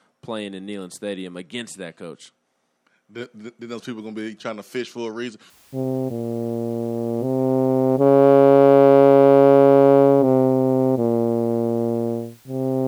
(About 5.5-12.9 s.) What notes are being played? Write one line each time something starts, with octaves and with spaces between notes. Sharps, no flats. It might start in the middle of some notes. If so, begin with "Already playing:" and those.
C3
A#2
C3
C#3
C3
A#2
C3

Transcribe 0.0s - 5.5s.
playing in Neyland Stadium against that coach. Then, those people are gonna be trying to fish for a reason.